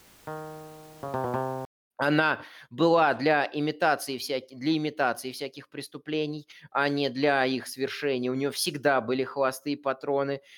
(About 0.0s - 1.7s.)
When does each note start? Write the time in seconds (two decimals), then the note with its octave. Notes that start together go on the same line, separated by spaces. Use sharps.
0.27 D#3
1.03 C#3
1.14 C3
1.24 B2
1.34 C3